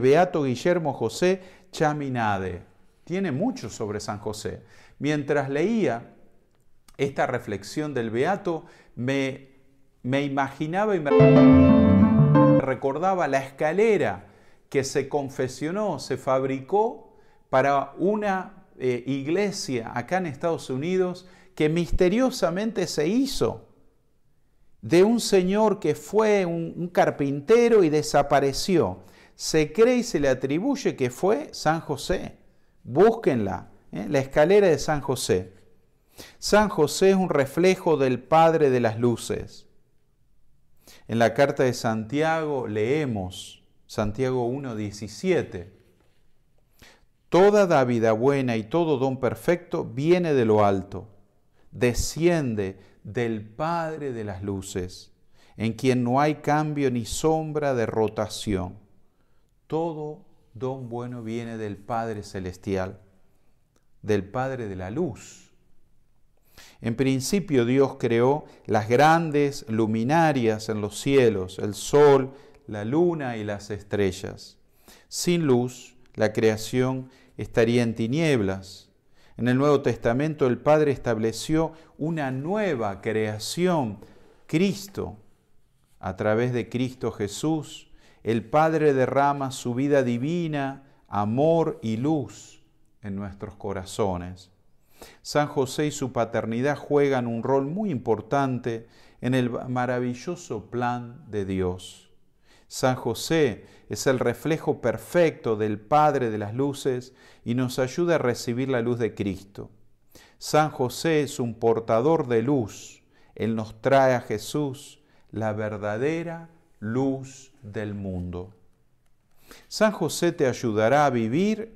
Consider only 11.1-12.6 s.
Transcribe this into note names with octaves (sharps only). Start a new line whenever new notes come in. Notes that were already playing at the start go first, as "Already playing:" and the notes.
Already playing: C4 A4
D3 E5
C4 D5
F2
A3
G2
A3
D3
D4 C5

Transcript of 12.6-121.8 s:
recordaba la escalera que se confesionó, se fabricó para una eh, iglesia acá en Estados Unidos que misteriosamente se hizo de un señor que fue un, carpintero y desapareció. Se cree y se le atribuye que fue San José. Búsquenla ¿eh? la escalera de San José. San José es un reflejo del Padre de las Luces. En la carta de Santiago leemos, Santiago 1.17, Toda dávida buena y todo don perfecto viene de lo alto, desciende del Padre de las Luces, en quien no hay cambio ni sombra de rotación. Todo don bueno viene del Padre Celestial, del Padre de la Luz. En principio Dios creó las grandes luminarias en los cielos, el sol, la luna y las estrellas. Sin luz, la creación estaría en tinieblas. En el Nuevo Testamento el Padre estableció una nueva creación, Cristo. A través de Cristo Jesús, el Padre derrama su vida divina, amor y luz en nuestros corazones. San José y su paternidad juegan un rol muy importante en el maravilloso plan de Dios. San José es el reflejo perfecto del Padre de las Luces y nos ayuda a recibir la luz de Cristo. San José es un portador de luz. Él nos trae a Jesús, la verdadera luz del mundo. San José te ayudará a vivir